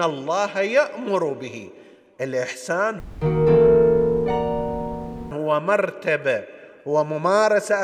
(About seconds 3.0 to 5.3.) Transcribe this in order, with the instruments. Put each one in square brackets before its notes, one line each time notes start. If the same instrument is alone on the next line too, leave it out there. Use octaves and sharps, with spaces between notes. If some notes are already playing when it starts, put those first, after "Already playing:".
[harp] D#3 A#3 F#4
E3 A#3 C4 C#4 F#4 A4
D5 F#5 A#5